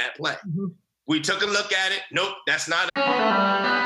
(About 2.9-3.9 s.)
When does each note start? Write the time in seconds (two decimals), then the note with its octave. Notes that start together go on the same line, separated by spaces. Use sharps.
2.97 C#4
3.07 B3
3.19 A3
3.30 G3
3.64 B3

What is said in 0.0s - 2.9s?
that play. Mhm. We took a look at it. Nope, that's not